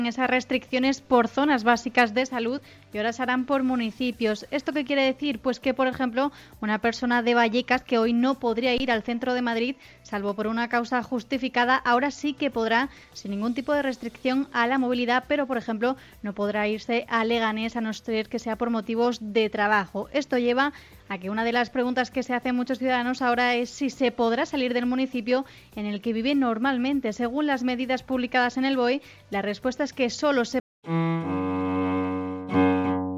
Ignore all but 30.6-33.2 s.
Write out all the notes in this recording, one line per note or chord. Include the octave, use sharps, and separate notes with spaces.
E3
F#2
F#2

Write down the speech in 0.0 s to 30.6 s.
esas restricciones por zonas básicas de salud y ahora se harán por municipios. ¿Esto qué quiere decir? Pues que, por ejemplo, una persona de Vallecas que hoy no podría ir al centro de Madrid, salvo por una causa justificada, ahora sí que podrá, sin ningún tipo de restricción a la movilidad, pero, por ejemplo, no podrá irse a Leganés a no ser que sea por motivos de trabajo. Esto lleva a que una de las preguntas que se hacen muchos ciudadanos ahora es si se podrá salir del municipio en el que vive normalmente. Según las medidas publicadas en el BOE, la respuesta es que solo se